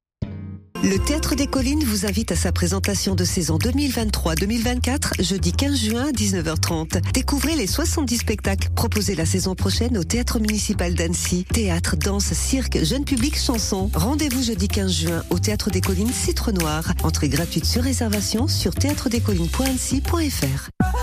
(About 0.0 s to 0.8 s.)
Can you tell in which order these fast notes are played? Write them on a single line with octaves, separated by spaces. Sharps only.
F#2 G#3 D#3